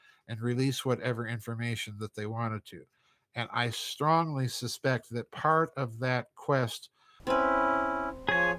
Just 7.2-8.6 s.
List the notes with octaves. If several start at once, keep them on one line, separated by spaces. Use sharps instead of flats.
C4 C#4 E4 B4
F3 G#4 C#5 G#5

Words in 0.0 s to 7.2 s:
and release whatever information that they wanted to. And I strongly suspect that part of that quest